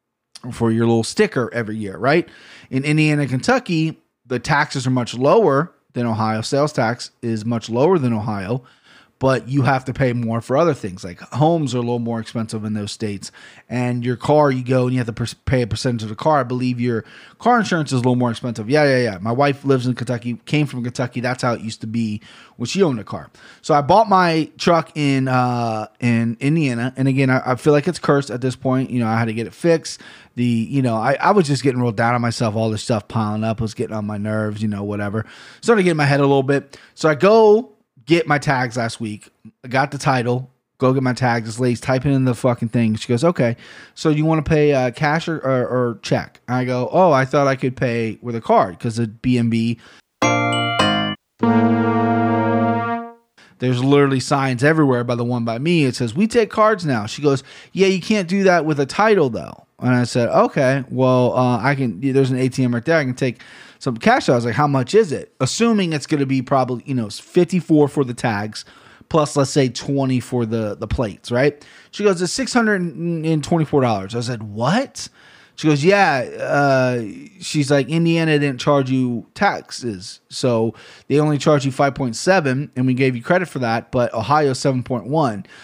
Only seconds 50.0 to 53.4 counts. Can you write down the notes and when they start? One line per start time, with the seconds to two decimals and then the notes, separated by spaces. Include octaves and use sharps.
50.22 A#2 F3 D4 F5 D6 C7 D7
50.53 F#7
50.79 G#1 C5 D#5 A6 F#7
51.43 A2 A#3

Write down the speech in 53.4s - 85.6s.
there's literally signs everywhere by the one by me. It says we take cards now." She goes, "Yeah, you can't do that with a title though." And I said, "Okay, well, uh, I can. There's an ATM right there. I can take some cash." I was like, "How much is it?" Assuming it's going to be probably you know 54 for the tags plus let's say 20 for the the plates, right? She goes, it's $624. I said, what? She goes, yeah. Uh, she's like, Indiana didn't charge you taxes. So they only charge you 5.7 and we gave you credit for that, but Ohio 7.1.